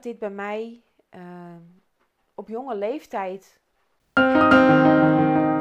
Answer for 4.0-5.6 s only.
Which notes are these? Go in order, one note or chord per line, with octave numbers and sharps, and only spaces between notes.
C4 F6
D#4
D#6
C4 F6
D#3
D#4
D#3
D#3
D#4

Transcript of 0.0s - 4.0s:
dit bij mij ehm, op jonge leeftijd